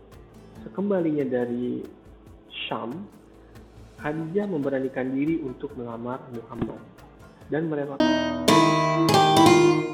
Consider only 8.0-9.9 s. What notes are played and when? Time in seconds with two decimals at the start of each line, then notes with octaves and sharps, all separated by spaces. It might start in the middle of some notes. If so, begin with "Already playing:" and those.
Already playing: E2 B2 D#4
8.48 D#2 D#3 E4
9.09 G#4
9.14 G4
9.37 E4
9.46 F4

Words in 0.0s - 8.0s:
sekembalinya dari Syam, Khadijah memberanikan diri untuk melamar Muhammad dan mereka